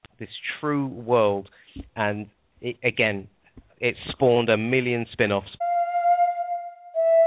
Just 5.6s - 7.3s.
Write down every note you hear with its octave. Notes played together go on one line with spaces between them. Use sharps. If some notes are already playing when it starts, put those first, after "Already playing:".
Already playing: F5
E5